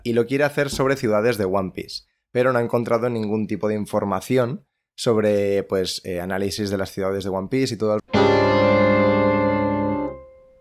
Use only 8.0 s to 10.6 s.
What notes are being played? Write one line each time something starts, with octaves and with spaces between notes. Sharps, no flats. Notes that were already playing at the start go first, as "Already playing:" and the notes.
C#2 G#2 C#3 G3 G#3 D4 C5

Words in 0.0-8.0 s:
Y lo quiere hacer sobre ciudades de One Piece, pero no ha encontrado ningún tipo de información sobre pues eh, análisis de las ciudades de One Piece y todo el